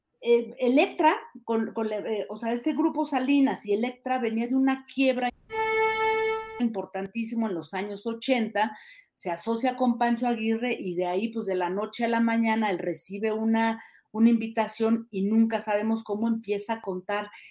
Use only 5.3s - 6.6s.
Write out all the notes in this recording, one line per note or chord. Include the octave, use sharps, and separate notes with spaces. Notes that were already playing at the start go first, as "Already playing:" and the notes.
A4